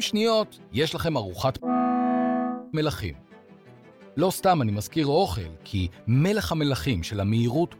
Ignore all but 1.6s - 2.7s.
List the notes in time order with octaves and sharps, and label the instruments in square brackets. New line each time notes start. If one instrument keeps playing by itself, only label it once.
[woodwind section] E3 A3 B3